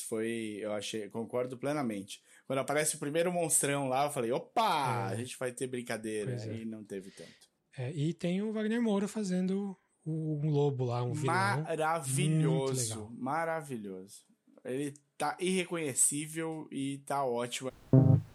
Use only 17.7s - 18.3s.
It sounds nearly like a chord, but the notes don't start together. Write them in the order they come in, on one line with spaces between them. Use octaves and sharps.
C3 D#3 G#2